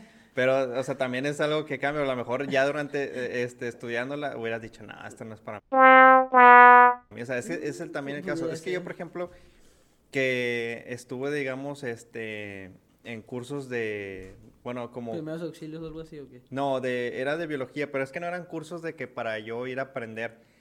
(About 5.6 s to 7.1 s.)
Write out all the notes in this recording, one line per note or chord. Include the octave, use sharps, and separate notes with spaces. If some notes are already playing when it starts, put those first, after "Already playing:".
C4
B3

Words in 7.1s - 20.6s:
mí. O sea, es, es el, también el caso. Es que yo, por ejemplo, que estuve, digamos, este en cursos de, bueno, como... ¿Primeros auxilios o algo así o qué? No, de, era de biología, pero es que no eran cursos de que para yo ir a aprender,